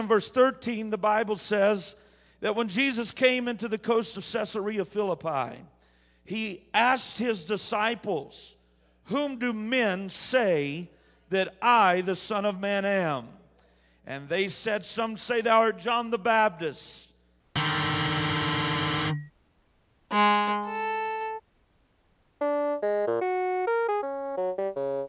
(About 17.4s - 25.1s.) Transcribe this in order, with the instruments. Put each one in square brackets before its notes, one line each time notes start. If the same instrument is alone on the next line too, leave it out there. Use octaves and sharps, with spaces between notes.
[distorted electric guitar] D3 D#3
[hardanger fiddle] G#3
A4
[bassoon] D4
G#3
A#2
F#4
A#4
G#4
C#4
F#3
G3
C#3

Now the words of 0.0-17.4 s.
and verse 13, the Bible says that when Jesus came into the coast of Caesarea Philippi, he asked his disciples, Whom do men say that I, the Son of Man, am? And they said, Some say thou art John the Baptist,